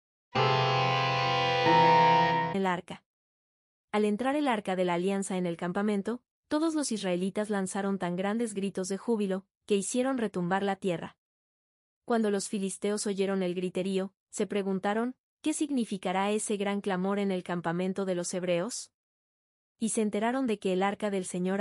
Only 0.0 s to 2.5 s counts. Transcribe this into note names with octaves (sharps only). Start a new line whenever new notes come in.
C3 C4 F4 G#4 A4 B4
E3 A#5